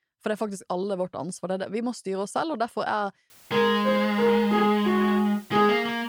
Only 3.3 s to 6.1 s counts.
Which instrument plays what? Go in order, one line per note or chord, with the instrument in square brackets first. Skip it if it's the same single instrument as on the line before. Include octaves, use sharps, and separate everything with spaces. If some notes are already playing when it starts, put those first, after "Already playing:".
[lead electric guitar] G#3 [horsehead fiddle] A#4
[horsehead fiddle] C5
A#4
G#4
F#4
[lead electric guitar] G#3 [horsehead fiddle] G#4
[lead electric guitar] A#3
A#3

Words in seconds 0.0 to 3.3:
For det er faktisk alle vårt ansvar. Det det. Vi må styre oss selv, og derfor er